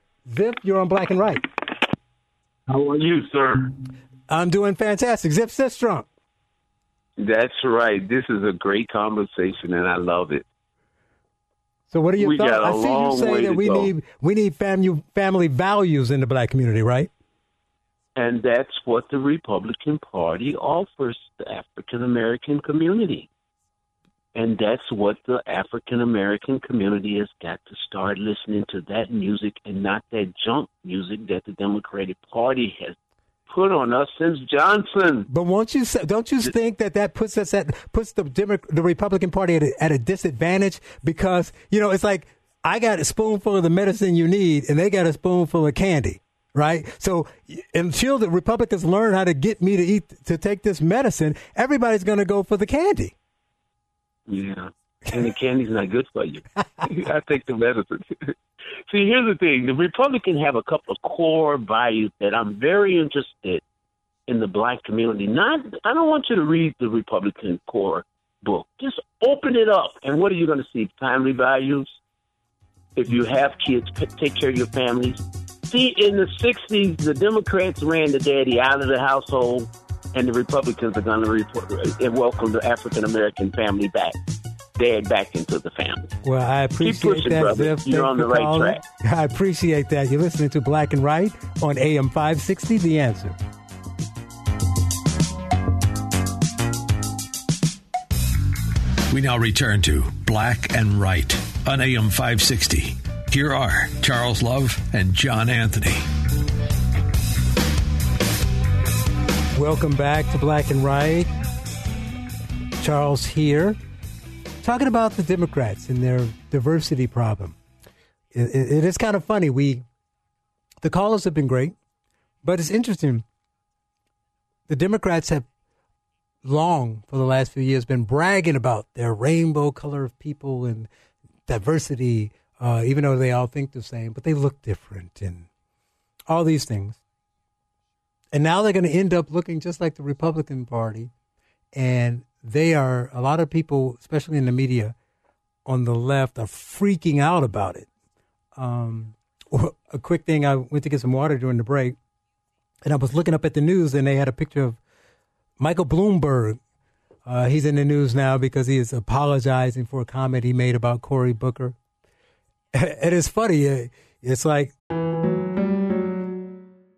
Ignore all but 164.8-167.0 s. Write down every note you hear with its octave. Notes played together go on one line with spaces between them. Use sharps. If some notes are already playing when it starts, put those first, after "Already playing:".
E3
E3
F#3
G3
F#3